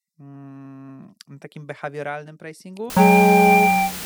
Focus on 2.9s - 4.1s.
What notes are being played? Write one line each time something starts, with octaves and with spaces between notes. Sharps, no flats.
F#3 G#3 G5